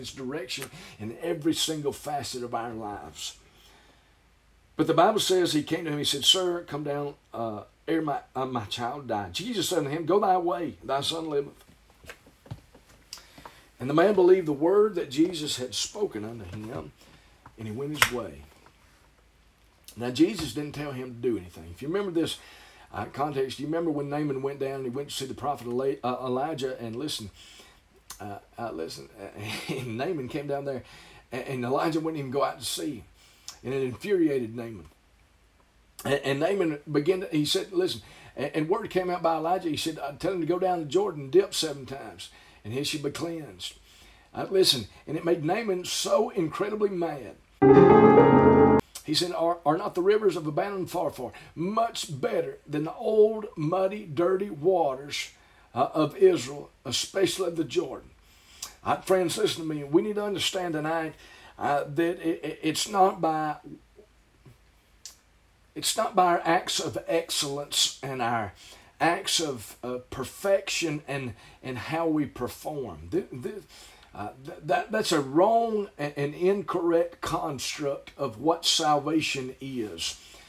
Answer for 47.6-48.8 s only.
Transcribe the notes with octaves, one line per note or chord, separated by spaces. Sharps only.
C#3 G4
G#4
F3 G4
A3 G#4
A3
C#3 A#4
F2
A3
A3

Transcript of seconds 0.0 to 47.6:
His direction in every single facet of our lives. But the Bible says He came to him, He said, Sir, come down uh, ere my, uh, my child died. Jesus said unto him, Go thy way, thy son liveth. And the man believed the word that Jesus had spoken unto him, and he went his way. Now, Jesus didn't tell him to do anything. If you remember this uh, context, you remember when Naaman went down and he went to see the prophet uh, Elijah, and listen, uh, uh listen, and Naaman came down there, and Elijah wouldn't even go out to see him. And it infuriated Naaman. And, and Naaman began to, he said, listen, and, and, word came out by Elijah. He said, "I tell him to go down to Jordan dip seven times, and he should be cleansed. Uh, listen, and it made Naaman so incredibly mad.